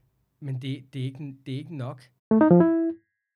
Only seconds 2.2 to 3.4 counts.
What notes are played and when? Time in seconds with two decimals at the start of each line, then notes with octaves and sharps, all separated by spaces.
2.31 A3
2.41 D#4
2.51 F3
2.60 E4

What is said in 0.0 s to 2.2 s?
men det, det, er ikke, det er ikke nok.